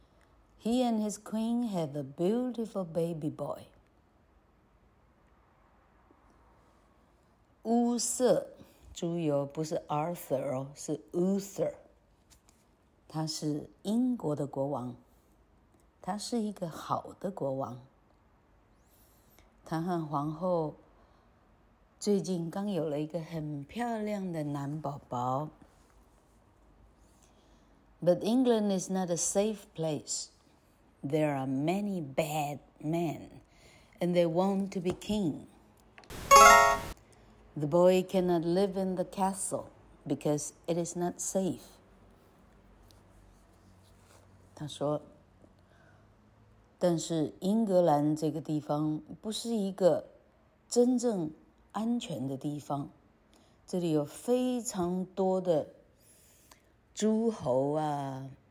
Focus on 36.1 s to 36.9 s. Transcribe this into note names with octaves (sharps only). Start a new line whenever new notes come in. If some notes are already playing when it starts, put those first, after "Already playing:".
G#4 C#5 E5 F5 A#5